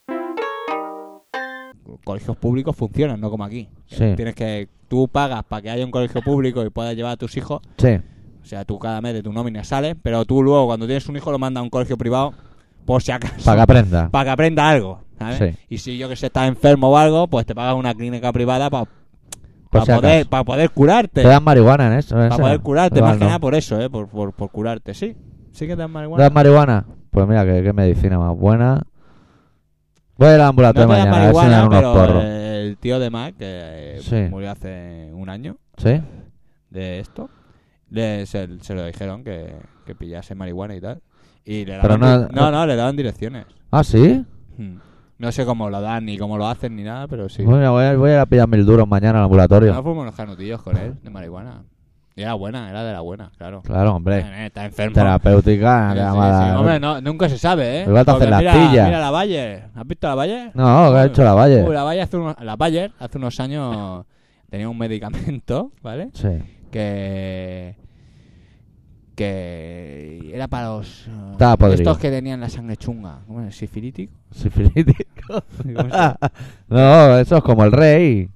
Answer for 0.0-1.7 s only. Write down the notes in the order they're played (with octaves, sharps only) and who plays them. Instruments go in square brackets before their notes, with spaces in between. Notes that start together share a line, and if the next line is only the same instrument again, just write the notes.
[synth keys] C4 E4 F4
[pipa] A4 C#5 [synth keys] A#4
[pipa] G3 D#4
[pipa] C4 C5 [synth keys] A6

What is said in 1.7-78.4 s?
colegios públicos funcionan, no como aquí. Sí. Tienes que tú pagas para que haya un colegio público y puedas llevar a tus hijos. Sí. O sea, tú cada mes de tu nómina sale, pero tú luego cuando tienes un hijo lo mandas a un colegio privado por si acaso. Para que aprenda. para que aprenda algo. ¿sabes? Sí. Y si yo que sé estás enfermo o algo, pues te pagas una clínica privada para si poder, para poder curarte. Te dan marihuana en eso. Para poder curarte, Igual más que nada por eso, ¿eh? Por, por, por curarte, sí. Sí que te dan ¿Te marihuana. dan marihuana? Pues mira, qué medicina más buena. Voy al ambulatorio mañana a ver si me dan unos pero porros. el tío de Mac, que eh, Sí. murió hace un año ¿Sí? de esto, le, se, se lo dijeron que, que pillase marihuana y tal. Y le Pero daban no- di- no, no, le daban direcciones. ¿Ah, sí? Hmm. No sé cómo lo dan ni cómo lo hacen ni nada, pero sí. Bueno, voy, a, voy a ir a pillar mil duros mañana al ambulatorio. No fuimos unos canutillos con él de marihuana. Y era buena, era de la buena, claro. Claro, hombre. Eh, Está enfermo. Terapéutica. Sí, sí, Hombre, no, nunca se sabe, ¿eh? Igual te hacen las mira, pillas. Mira la Bayer. ¿Has visto la Bayer? No, que ha hecho la Valle. Uy, la Bayer hace unos, la Bayer hace unos años tenía un medicamento, ¿vale? Sí. Que que era para los uh, podrido. estos que tenían la sangre chunga, ¿cómo es? Sifilítico. Sifilítico. No, eso es como el rey.